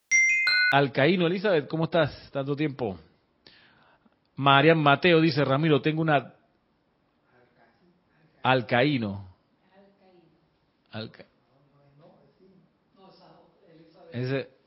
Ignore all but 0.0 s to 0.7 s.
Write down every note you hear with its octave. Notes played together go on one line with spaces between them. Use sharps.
C7
D#7
F#6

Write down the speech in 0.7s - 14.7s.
Alcaíno. Elizabeth, ¿cómo estás? Tanto tiempo. Marian Mateo dice, Ramiro, tengo una... Alcaíno. Alcaíno. Ese,